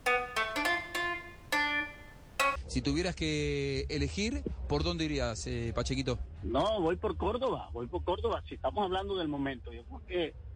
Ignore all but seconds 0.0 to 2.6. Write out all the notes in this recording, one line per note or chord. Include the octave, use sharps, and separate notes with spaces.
B3
A3
D4
F4
F4
D4
C#4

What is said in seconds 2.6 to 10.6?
Si tuvieras que elegir, ¿por dónde irías, eh, Pachequito? No, voy por Córdoba, voy por Córdoba. Si estamos hablando del momento, yo creo que